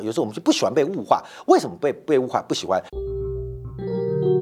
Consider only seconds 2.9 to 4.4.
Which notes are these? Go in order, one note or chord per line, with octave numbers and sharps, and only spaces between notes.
B1 G4
B2
B2
B1
B1
B2
F#3 G4
A#4
F#3 G4
D3
D3 F#4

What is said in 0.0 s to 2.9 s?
有时候我们就不喜欢被物化，为什么被被物化不喜欢？